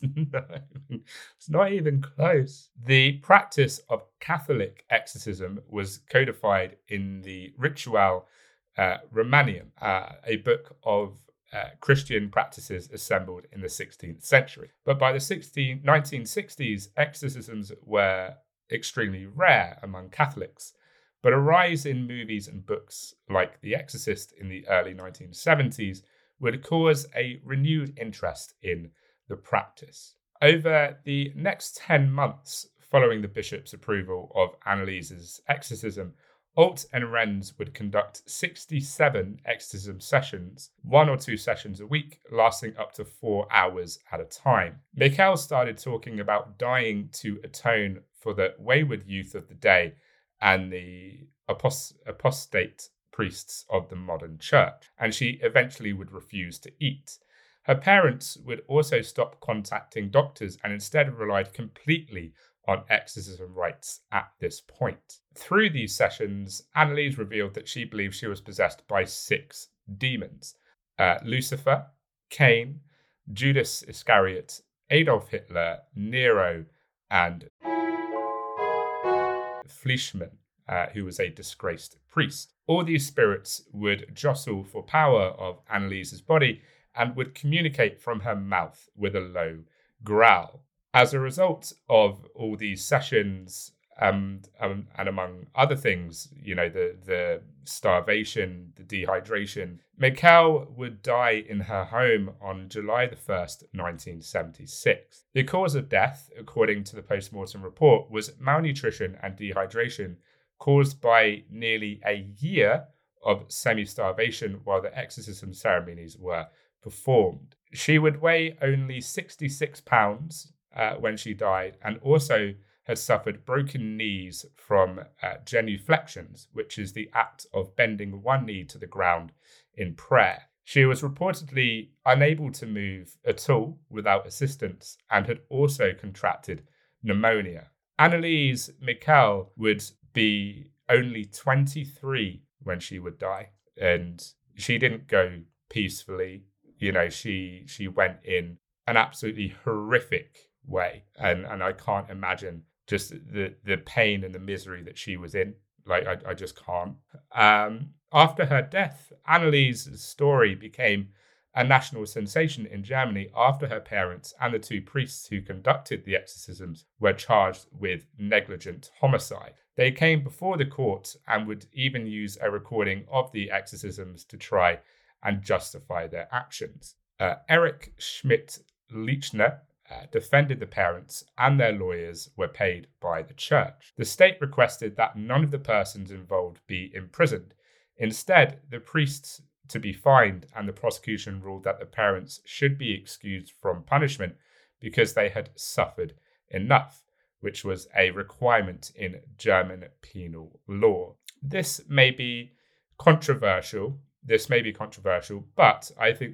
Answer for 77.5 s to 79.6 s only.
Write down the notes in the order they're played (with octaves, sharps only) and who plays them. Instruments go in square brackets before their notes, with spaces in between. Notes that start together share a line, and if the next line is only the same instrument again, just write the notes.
[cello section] E4 [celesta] F4 A4 C#5 F5 G#5
[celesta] A4 C#5 F5 G#5 C6
[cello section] G#4 [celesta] A#4 D#5 F#5 B5
[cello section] F#4 [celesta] B4 D#5 G#5 C6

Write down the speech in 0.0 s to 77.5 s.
not, even- it's not even close. The practice of Catholic exorcism was codified in the Ritual uh, Romanium, uh, a book of uh, Christian practices assembled in the 16th century. But by the 16, 1960s, exorcisms were extremely rare among Catholics. But a rise in movies and books like The Exorcist in the early 1970s would cause a renewed interest in the practice. Over the next 10 months following the bishop's approval of Anneliese's exorcism, Alt and Renz would conduct 67 exorcism sessions, one or two sessions a week, lasting up to four hours at a time. Michel started talking about dying to atone for the wayward youth of the day and the apos- apostate priests of the modern church, and she eventually would refuse to eat. Her parents would also stop contacting doctors and instead relied completely on exorcism rites at this point. Through these sessions, Anneliese revealed that she believed she was possessed by six demons uh, Lucifer, Cain, Judas Iscariot, Adolf Hitler, Nero, and